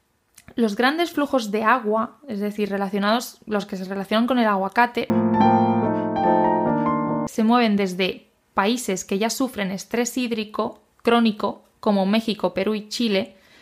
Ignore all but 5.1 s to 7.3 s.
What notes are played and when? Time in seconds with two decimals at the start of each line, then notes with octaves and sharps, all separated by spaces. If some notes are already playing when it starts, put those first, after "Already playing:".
Already playing: A2 F3 A#3
5.34 A5
5.40 A2 F3 A#3 G5
5.82 F3 A3 D#4
6.16 G5
6.23 F3 A3 D#4 A5
6.44 A#5
6.65 D#3 A#3 D4
6.86 C6
7.06 D#3 A#3 D4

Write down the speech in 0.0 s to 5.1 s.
Los grandes flujos de agua, es decir, relacionados, los que se relacionan con el aguacate,